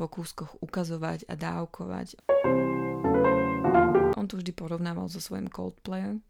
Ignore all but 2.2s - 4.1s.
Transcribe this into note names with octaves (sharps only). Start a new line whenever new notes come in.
C#5
C2 C3 E3 G3 C5
E2 C#3 F#3 A3 A4
B4
C5
E1 D#2 D3 F3 F#4
F4
G4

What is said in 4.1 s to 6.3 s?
On to vždy porovnával so svojím Coldplay.